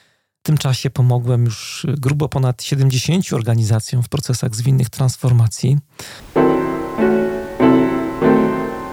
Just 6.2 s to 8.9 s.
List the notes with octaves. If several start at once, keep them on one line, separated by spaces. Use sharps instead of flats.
D#3 F#3 C4 E4 A4
A3 C#4 F#4
C3 F#3 C4 E4 A4
D#3 F#3 A3 C4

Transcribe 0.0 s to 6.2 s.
W tym czasie pomogłem już grubo ponad 70 organizacjom w procesach zwinnych transformacji,